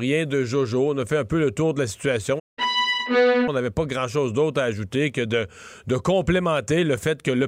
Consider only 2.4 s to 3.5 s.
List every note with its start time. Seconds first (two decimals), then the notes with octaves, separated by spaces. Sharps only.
2.59 B5
3.09 B3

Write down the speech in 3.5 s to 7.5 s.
On n'avait pas grand-chose d'autre à ajouter que de, de complémenter le fait que le